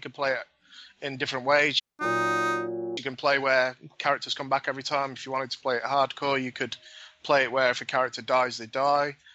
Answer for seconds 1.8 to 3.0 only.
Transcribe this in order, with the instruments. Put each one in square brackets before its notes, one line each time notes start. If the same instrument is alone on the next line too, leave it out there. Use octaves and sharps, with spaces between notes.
[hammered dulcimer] A#2 F#3 [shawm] D#4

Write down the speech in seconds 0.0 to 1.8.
You can play it in different ways.